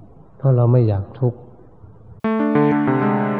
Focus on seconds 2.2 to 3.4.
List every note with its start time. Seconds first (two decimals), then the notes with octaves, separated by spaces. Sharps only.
2.24 A3
2.40 D4
2.55 D3
2.72 D3
2.87 C3
3.02 G#3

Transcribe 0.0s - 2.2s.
เพราะเราไม่อยากทุกข์